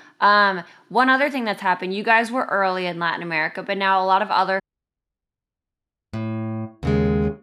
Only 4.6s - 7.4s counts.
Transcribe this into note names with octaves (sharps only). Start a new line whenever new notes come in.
A2
D#2 C#3 G#3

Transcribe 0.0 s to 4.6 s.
Um, one other thing that's happened, you guys were early in Latin America, but now a lot of other